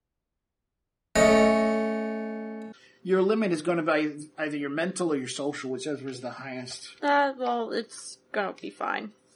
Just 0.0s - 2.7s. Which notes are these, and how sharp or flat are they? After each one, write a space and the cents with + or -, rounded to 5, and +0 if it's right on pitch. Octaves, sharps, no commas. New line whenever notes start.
A3 -5 C#4 +5 D#5 +10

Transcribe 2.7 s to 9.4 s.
Your limit is going to be either your mental or your social, whichever is the highest. Uh, well, it's gonna be fine.